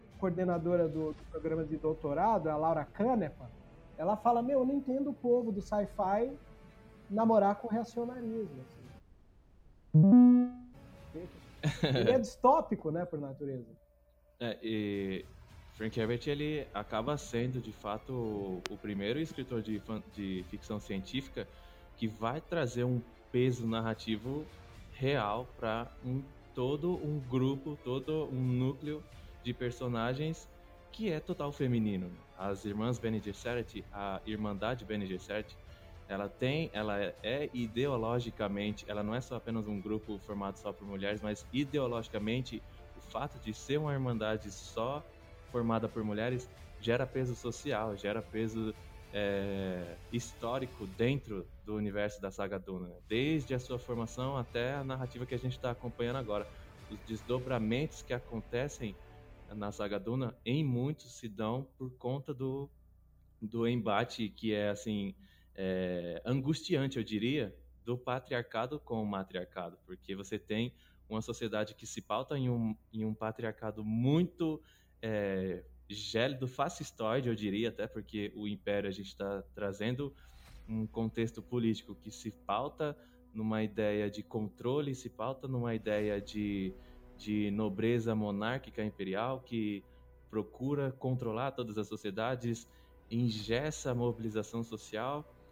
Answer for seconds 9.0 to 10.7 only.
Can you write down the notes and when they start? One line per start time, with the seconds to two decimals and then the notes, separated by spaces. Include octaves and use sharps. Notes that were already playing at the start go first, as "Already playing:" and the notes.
9.94 D#3
10.03 G3
10.12 B3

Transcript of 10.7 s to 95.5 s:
Assim. Ele é distópico, né, por natureza. É, e Frank Herbert ele acaba sendo de fato o primeiro escritor de, de ficção científica que vai trazer um peso narrativo real para um todo um grupo, todo um núcleo de personagens que é total feminino. As irmãs Bene Gesserit, a Irmandade Bene Gesserit, ela tem, ela é ideologicamente, ela não é só apenas um grupo formado só por mulheres, mas ideologicamente o fato de ser uma irmandade só formada por mulheres gera peso social, gera peso é, histórico dentro do universo da saga Duna, né? desde a sua formação até a narrativa que a gente está acompanhando agora. Os desdobramentos que acontecem na saga Duna, em muitos se dão por conta do, do embate que é assim é, angustiante, eu diria, do patriarcado com o matriarcado, porque você tem uma sociedade que se pauta em um, em um patriarcado muito é, gélido, fascistoide, eu diria, até porque o Império a gente está trazendo um contexto político que se pauta numa ideia de controle, se pauta numa ideia de, de nobreza monárquica imperial que procura controlar todas as sociedades, ingessa a mobilização social.